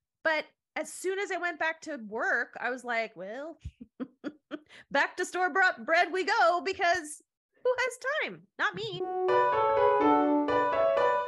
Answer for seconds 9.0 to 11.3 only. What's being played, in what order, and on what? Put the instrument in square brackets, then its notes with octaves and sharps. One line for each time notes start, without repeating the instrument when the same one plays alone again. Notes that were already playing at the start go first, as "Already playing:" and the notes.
Already playing: [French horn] F#4
[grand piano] B4 D5
A4 C#5
C#5
G#4 B4
[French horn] D4 [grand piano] F#4 A4
[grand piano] B4 D5
C#5 E5
B4 D5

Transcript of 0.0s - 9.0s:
But as soon as I went back to work, I was like, well, back to store bought bread we go because who has time? Not me.